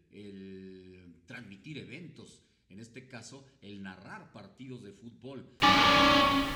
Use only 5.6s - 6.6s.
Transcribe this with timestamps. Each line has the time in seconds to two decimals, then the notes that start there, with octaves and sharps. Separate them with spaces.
5.63 C#4 D5